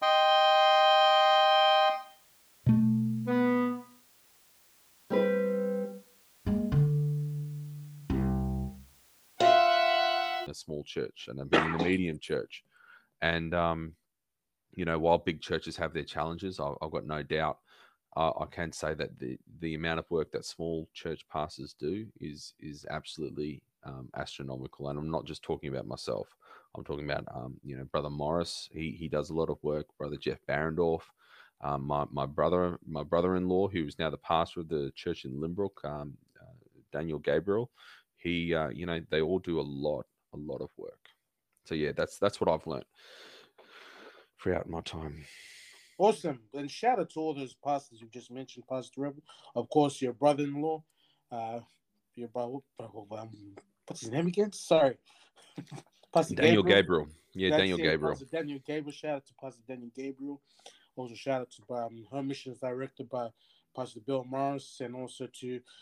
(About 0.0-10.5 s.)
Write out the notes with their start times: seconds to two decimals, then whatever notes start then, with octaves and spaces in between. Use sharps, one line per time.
0.02 D#5 G5 C6
2.66 B2 A3
3.27 B3
5.10 G3 C4 B4
6.46 G#3 A#3
6.72 D3
8.10 C2
9.40 F4 E5 F#5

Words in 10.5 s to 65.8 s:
a small church, and I've been in a medium church, and um, you know, while big churches have their challenges, I, have got no doubt. I can say that the the amount of work that small church pastors do is is absolutely um, astronomical. And I'm not just talking about myself. I'm talking about, um, you know, Brother Morris. He he does a lot of work. Brother Jeff Barendorf, um, my my brother, my brother-in-law, who is now the pastor of the church in Lynbrook, um, uh, Daniel Gabriel. He, uh, you know, they all do a lot, a lot of work. So yeah, that's that's what I've learned throughout my time. Awesome. And shout out to all those pastors you just mentioned, Pastor Rebel. Of course, your brother-in-law, uh, your brother, um, what's his name again? Sorry. Pastor Daniel Gabriel. Gabriel. Yeah, That's Daniel it, Gabriel. Pastor Daniel Gabriel. Shout out to Pastor Daniel Gabriel. Also, shout out to um, her missions director by Pastor Bill Morris and also to